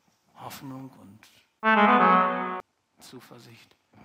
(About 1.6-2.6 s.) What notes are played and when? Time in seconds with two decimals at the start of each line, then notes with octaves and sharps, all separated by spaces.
1.64 A3
1.76 G#3
1.87 B3
1.99 F#3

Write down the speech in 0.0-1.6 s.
Hoffnung und